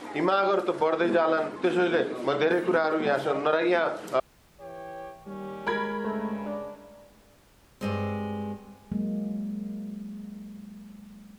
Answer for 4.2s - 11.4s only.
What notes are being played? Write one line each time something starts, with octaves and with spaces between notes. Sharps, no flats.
E3 G4 C#5
D#2 G3 C#4 G4
G#3 A#4 B5 G#6
G2 C#3 A3
D4
G2 G#3 C4
F#3 G#3 A#3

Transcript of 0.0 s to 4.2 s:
यी मागहरू त बढ्दै जालान्। त्यसैले म धेरै कुराहरू यहाँसँग नरा यहाँ